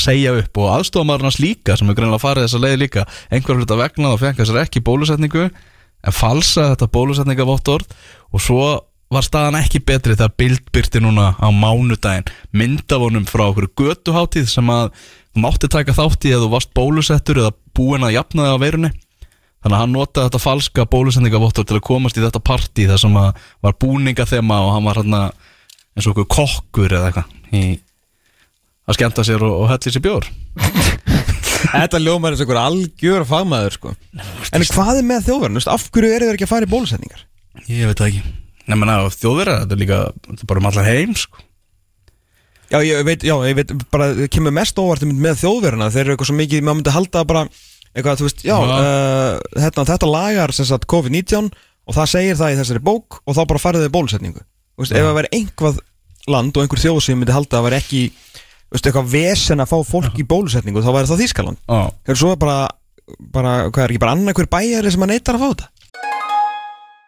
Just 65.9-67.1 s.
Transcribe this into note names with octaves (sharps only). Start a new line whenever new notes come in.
F#5
G#5
C6
D#6
G#5